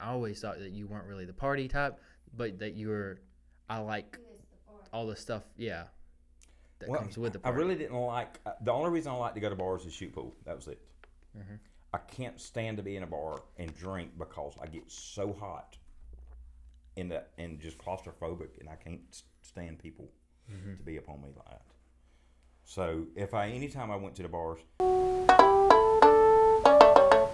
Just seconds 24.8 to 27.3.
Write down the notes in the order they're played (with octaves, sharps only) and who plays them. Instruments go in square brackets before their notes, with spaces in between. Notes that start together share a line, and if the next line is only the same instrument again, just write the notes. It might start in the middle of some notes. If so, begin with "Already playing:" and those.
Already playing: [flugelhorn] F#4
[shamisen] F#4
[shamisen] E4 [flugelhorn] G4
[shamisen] E4 [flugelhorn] A4
[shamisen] D4 [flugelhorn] A4
[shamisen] C#4 [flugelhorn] D5
[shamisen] A3
[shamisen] G3 [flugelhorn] C#5
[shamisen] A3